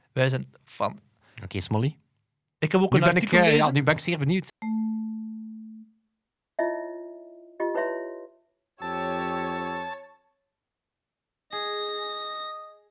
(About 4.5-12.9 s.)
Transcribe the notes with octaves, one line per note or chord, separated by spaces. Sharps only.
A3
E4 F4 C#5 D#5 E5
F4 G4 D#5
E4 B4 C#5 E5 C6
F2 G4 C#5 A5 E6
G#4 D#5 A#6